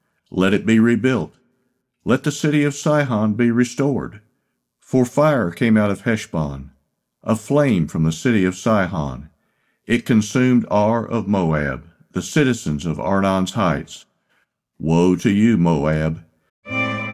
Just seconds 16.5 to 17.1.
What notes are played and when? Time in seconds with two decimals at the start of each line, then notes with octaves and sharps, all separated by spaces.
16.67 A2 G#3 C4 D5